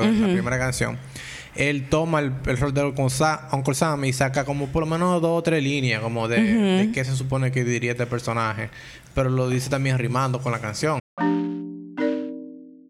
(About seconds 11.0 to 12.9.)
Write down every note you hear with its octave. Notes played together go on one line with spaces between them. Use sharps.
F3 A3 D4 G4
C4 D#4 A#4 D5